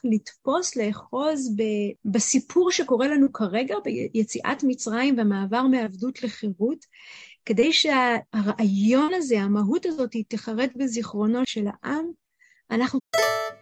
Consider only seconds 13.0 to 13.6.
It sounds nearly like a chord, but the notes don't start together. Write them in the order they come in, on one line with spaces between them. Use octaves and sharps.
E5 A4 D5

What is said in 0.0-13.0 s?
לתפוס, לאחוז ב, בסיפור שקורה לנו כרגע, ביציאת מצרים והמעבר מעבדות לחירות, כדי שהרעיון הזה, המהות הזאת, תחרט בזיכרונו של העם, אנחנו